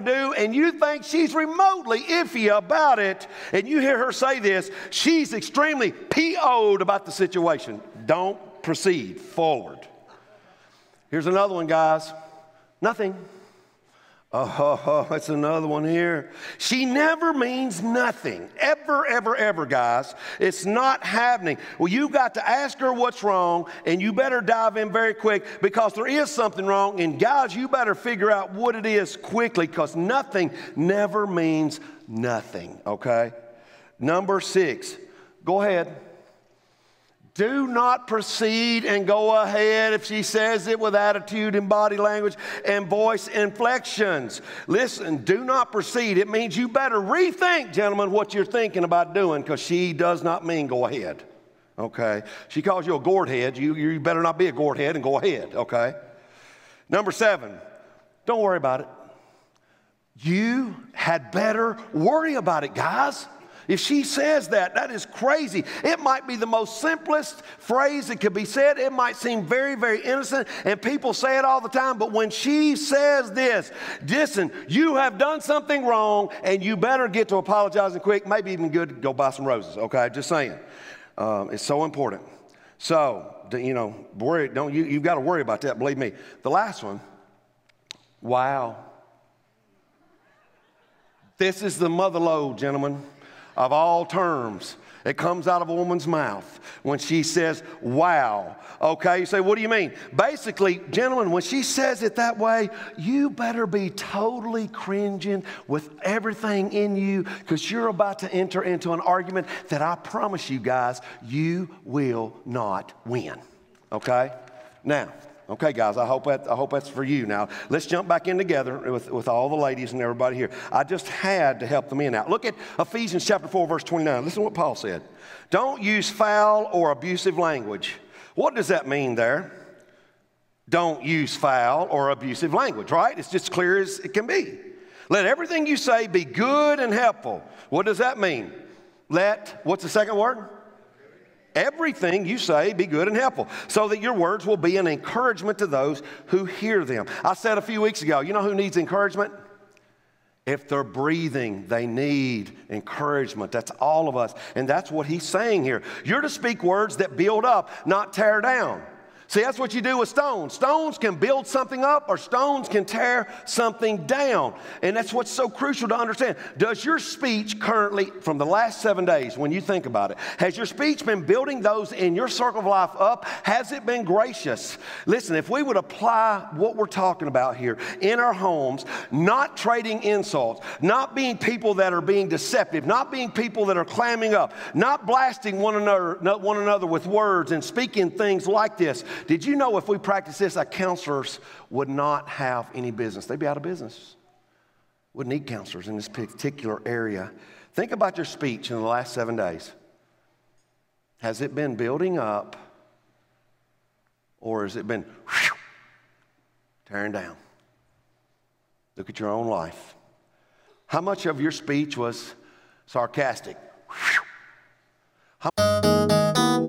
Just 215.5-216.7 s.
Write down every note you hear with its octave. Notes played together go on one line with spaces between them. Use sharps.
G2 G#3
E3 G#3 A#3 D#4 G#4
D#3 G#3
A#3 B3 E4 G4 B4